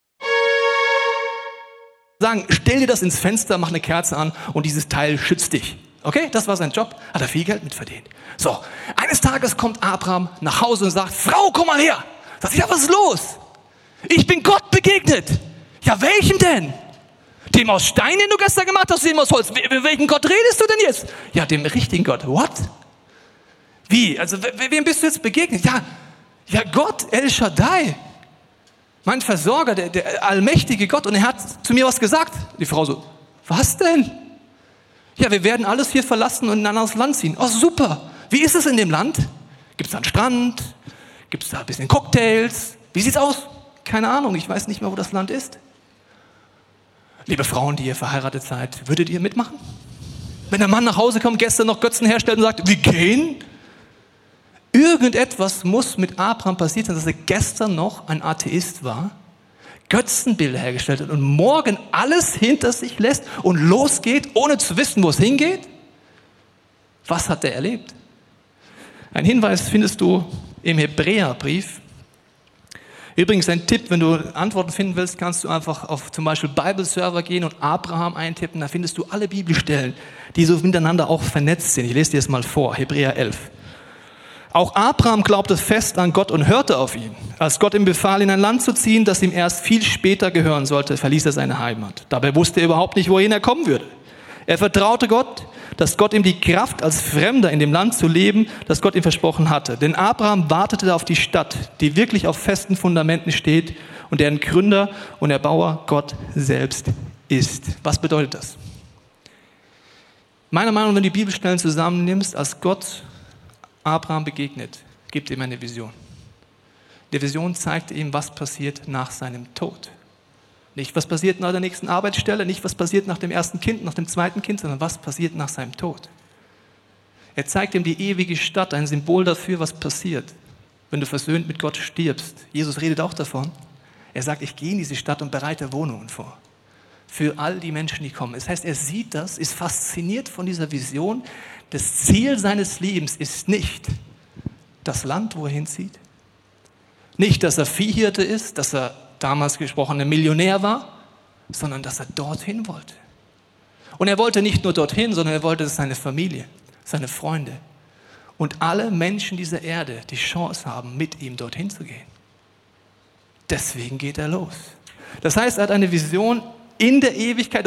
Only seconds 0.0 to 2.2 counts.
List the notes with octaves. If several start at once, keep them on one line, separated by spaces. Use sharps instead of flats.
A#4 C#5